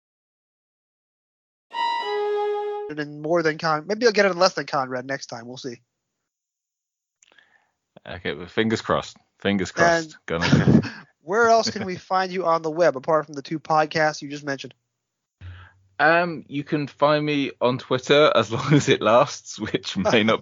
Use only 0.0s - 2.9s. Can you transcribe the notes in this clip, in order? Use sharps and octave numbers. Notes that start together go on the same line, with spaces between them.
A#5 B5
G#4